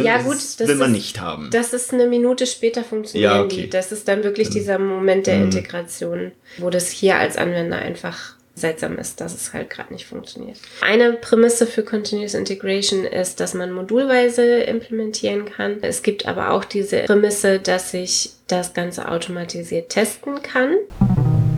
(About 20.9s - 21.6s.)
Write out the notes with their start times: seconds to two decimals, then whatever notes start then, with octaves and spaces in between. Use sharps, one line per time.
21.01 B2 G3
21.09 F#3
21.17 B2 D3
21.25 D#3
21.34 A2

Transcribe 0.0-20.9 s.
Ja, gut, das will man ist, nicht haben. Das ist eine Minute später funktionieren ja, okay. die. Das ist dann wirklich diese dieser Moment der mhm. Integration, wo das hier als Anwender einfach seltsam ist, dass es halt gerade nicht funktioniert. Eine Prämisse für Continuous Integration ist, dass man modulweise implementieren kann. Es gibt aber auch diese Prämisse, dass ich das Ganze automatisiert testen kann.